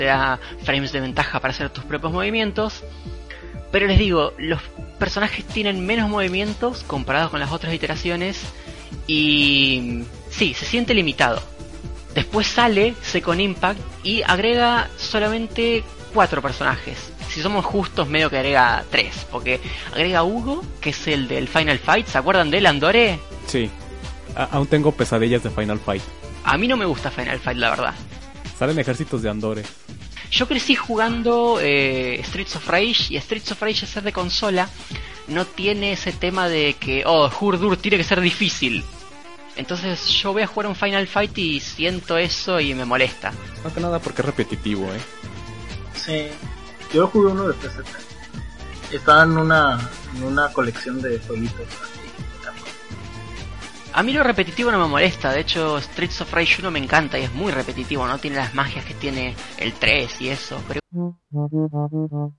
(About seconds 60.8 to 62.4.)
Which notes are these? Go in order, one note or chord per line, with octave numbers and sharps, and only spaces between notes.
F3
D3
D#3
D3
D#3
D3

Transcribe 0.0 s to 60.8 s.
da frames de ventaja para hacer tus propios movimientos. Pero les digo, los personajes tienen menos movimientos comparados con las otras iteraciones y sí, se siente limitado. Después sale Second Impact y agrega solamente cuatro personajes. Si somos justos, medio que agrega tres. Porque agrega Hugo, que es el del Final Fight. ¿Se acuerdan de él, Andore? Sí. A- aún tengo pesadillas de Final Fight. A mí no me gusta Final Fight, la verdad. Salen ejércitos de andores. Yo crecí jugando eh, Streets of Rage y Streets of Rage, al ser de consola, no tiene ese tema de que, oh, Hurdur tiene que ser difícil. Entonces yo voy a jugar un Final Fight y siento eso y me molesta. No que nada porque es repetitivo, ¿eh? Sí. Yo jugué uno de PSP. Estaba en una, en una colección de jueguitos. así. A mí lo repetitivo no me molesta, de hecho Streets of Rage 1 me encanta y es muy repetitivo, no tiene las magias que tiene el 3 y eso, pero